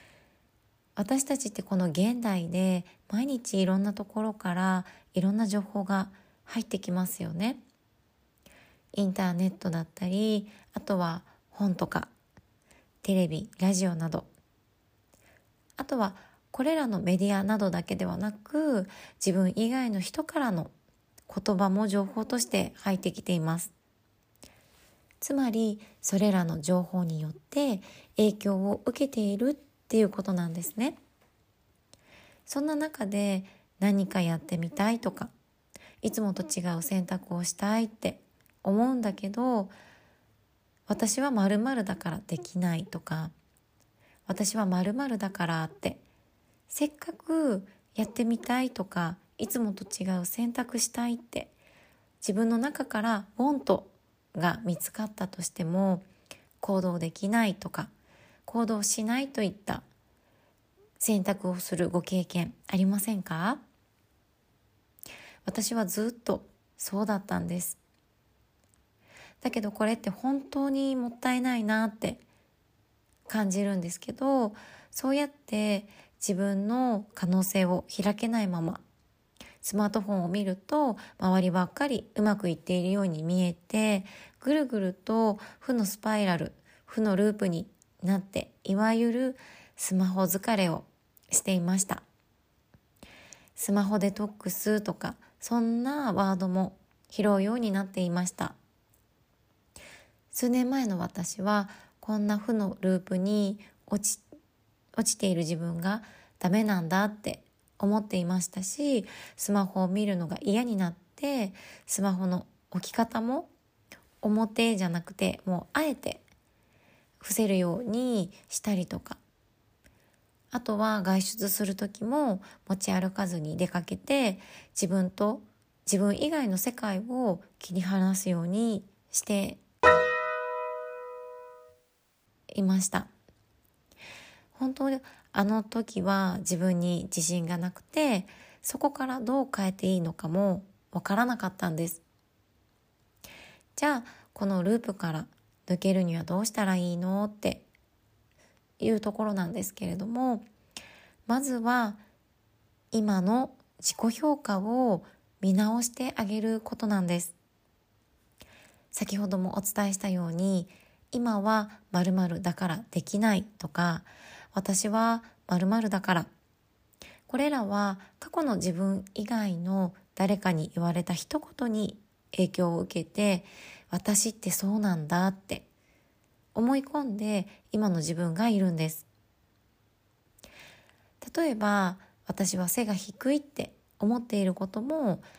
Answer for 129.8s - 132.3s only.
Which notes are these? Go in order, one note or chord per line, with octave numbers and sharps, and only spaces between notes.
B4 D#5 E6 A#6